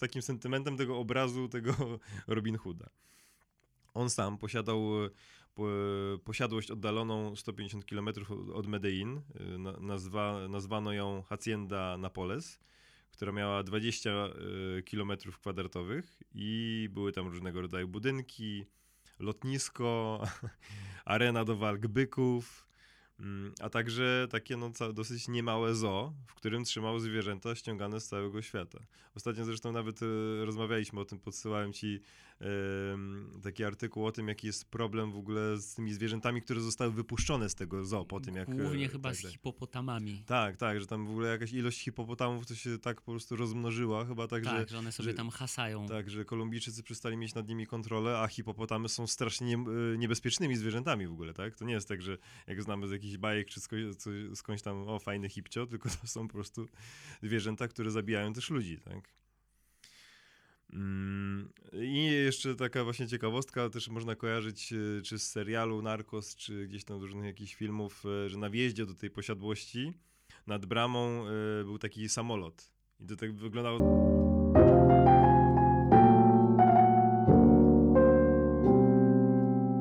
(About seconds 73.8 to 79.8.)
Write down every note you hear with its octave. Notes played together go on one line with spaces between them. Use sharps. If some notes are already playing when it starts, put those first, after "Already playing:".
Already playing: D#2 D3 G3 D5
D2 C3 F3 D#5
F5
F5
G5
G#5
G#5
A#2 F#3 A3 G5
F#5
F5
F#5
D2 D3 F#3 A#3
C5
B2 G3 C4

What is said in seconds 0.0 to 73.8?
takim sentymentem tego obrazu tego Robin Hooda. On sam posiadał posiadłość oddaloną 150 km od Medellin. E, nazwa, nazwano ją Hacienda Napoles która miała 20 y, km kwadratowych i były tam różnego rodzaju budynki, lotnisko, arena do walk byków, a także takie no, dosyć niemałe zoo, w którym trzymał zwierzęta ściągane z całego świata. Ostatnio zresztą nawet y, rozmawialiśmy o tym, podsyłałem ci y, taki artykuł o tym, jaki jest problem w ogóle z tymi zwierzętami, które zostały wypuszczone z tego zoo po tym, jak... Głównie e, chyba tak, z tak. hipopotamami. Tak, tak, że tam w ogóle jakaś ilość hipopotamów to się tak po prostu rozmnożyła chyba tak, tak że... że one sobie że, tam hasają. Tak, że Kolumbijczycy przestali mieć nad nimi kontrolę, a hipopotamy są strasznie nie, y, niebezpiecznymi zwierzętami w ogóle, tak? To nie jest tak, że jak znamy z jakichś jakichś bajek czy skądś tam, o fajny hipcio, tylko to są po prostu zwierzęta, które zabijają też ludzi, tak? Mm, I jeszcze taka właśnie ciekawostka, też można kojarzyć e, czy z serialu Narcos, czy gdzieś tam z różnych jakichś filmów, e, że na wjeździe do tej posiadłości nad bramą e, był taki samolot. I to tak wyglądało